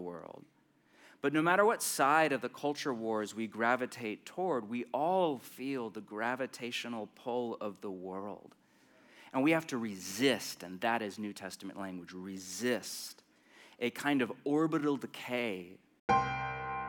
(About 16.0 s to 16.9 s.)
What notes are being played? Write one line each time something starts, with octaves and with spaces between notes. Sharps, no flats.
C2 G5 C6